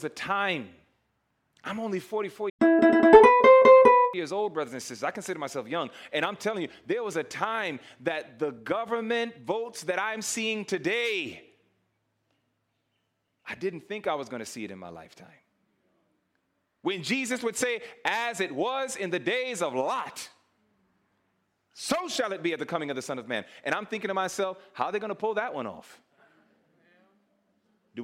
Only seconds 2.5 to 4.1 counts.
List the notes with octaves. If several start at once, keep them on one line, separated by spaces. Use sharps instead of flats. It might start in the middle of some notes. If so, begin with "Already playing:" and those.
E4
E4
E4
E4
A4
B4
C5
C5
B4